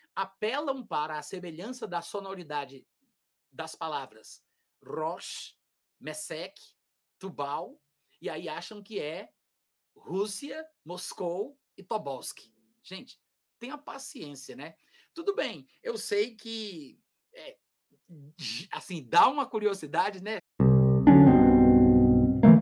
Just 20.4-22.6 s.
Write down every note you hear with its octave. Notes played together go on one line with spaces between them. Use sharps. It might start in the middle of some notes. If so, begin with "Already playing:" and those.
C2
D3 F#3 C#4 D4
B1 G2 B2 C4
E3 F#3 A3 A#3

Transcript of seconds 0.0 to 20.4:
apelam para a semelhança da sonoridade das palavras Rosh, Mesek, Tubal, e aí acham que é Rússia, Moscou e Tobolsk. Gente, tenha paciência, né? Tudo bem, eu sei que é, assim, dá uma curiosidade, né?